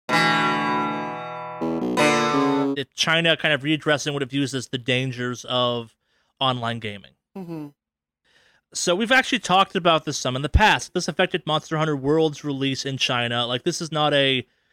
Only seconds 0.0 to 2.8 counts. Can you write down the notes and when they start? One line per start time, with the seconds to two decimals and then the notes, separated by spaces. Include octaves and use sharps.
0.09 D2 B2 E3
1.61 E2
1.81 B1
1.97 A#2 D3 B3
2.33 C#3